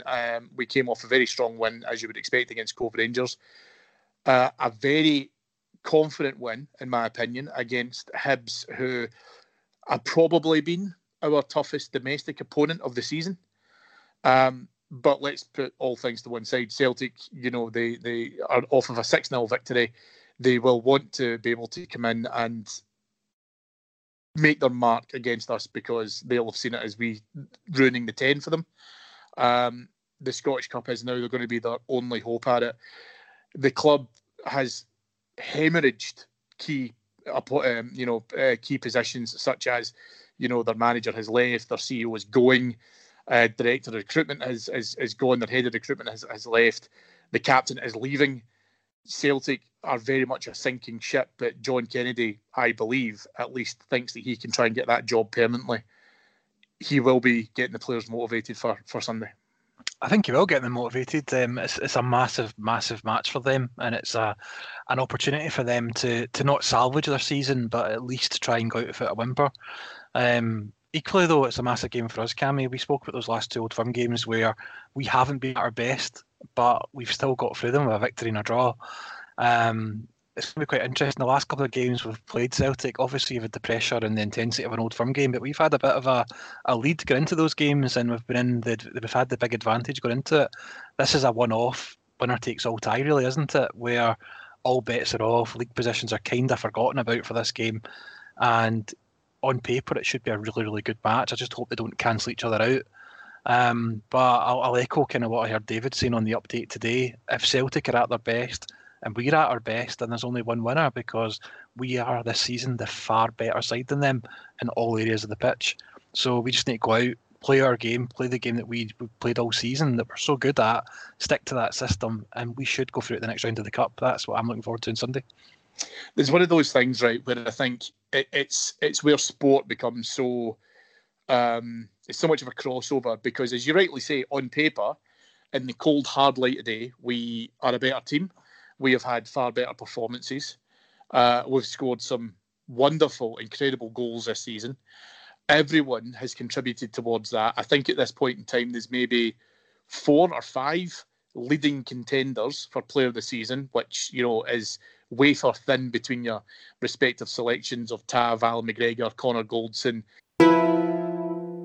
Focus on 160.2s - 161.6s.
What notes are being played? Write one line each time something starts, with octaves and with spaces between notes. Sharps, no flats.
F3 E4 B4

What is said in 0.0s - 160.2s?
Um, we came off a very strong win, as you would expect, against Cove Rangers. Uh, a very confident win, in my opinion, against Hibs, who have probably been our toughest domestic opponent of the season. Um, but let's put all things to one side. Celtic, you know, they they are off of a 6 0 victory. They will want to be able to come in and make their mark against us because they'll have seen it as we ruining the 10 for them. Um, the Scottish Cup is now they're going to be their only hope at it. The club has hemorrhaged key, um, you know, uh, key positions such as, you know, their manager has left, their CEO is going, uh, director of recruitment has, has, has gone, their head of recruitment has, has left, the captain is leaving. Celtic are very much a sinking ship, but John Kennedy, I believe, at least thinks that he can try and get that job permanently. He will be getting the players motivated for, for Sunday. I think he will get them motivated. Um, it's, it's a massive, massive match for them, and it's a an opportunity for them to to not salvage their season, but at least try and go out without a whimper. Um, equally, though, it's a massive game for us, Cammy. We spoke about those last two Old Firm games where we haven't been at our best, but we've still got through them with a victory and a draw. Um, it's going to be quite interesting. The last couple of games we've played Celtic, obviously, you've had the pressure and the intensity of an old firm game, but we've had a bit of a, a lead going into those games, and we've been in the we've had the big advantage going into it. This is a one-off, winner takes all tie, really, isn't it? Where all bets are off, league positions are kind of forgotten about for this game, and on paper it should be a really, really good match. I just hope they don't cancel each other out. Um, but I'll, I'll echo kind of what I heard David saying on the update today. If Celtic are at their best and we're at our best, and there's only one winner because we are this season the far better side than them in all areas of the pitch. So we just need to go out, play our game, play the game that we played all season that we're so good at, stick to that system, and we should go through it the next round of the cup. That's what I'm looking forward to on Sunday. There's one of those things, right, where I think it, it's it's where sport becomes so um, it's so much of a crossover because, as you rightly say, on paper, in the cold hard light today, we are a better team we have had far better performances. Uh, we've scored some wonderful, incredible goals this season. Everyone has contributed towards that. I think at this point in time, there's maybe four or five leading contenders for player of the season, which you know is wafer thin between your respective selections of Tav, Al McGregor, Connor Goldson,